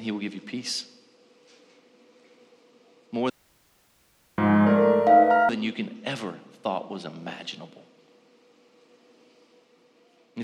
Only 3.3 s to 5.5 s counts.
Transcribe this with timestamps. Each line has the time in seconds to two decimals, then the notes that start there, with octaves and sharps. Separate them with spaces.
4.38 G#2 F3 G#3
4.65 A3 A#4 D5
5.07 D#4 B4 E5 F5
5.30 A#5 F6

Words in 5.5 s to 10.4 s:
than you can ever thought was imaginable. And